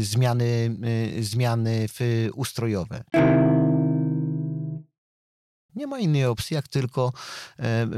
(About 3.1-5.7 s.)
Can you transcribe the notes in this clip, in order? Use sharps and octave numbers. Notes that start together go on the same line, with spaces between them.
C3 D#3 E4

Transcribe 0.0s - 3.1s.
zmiany, y, zmiany ustrojowe?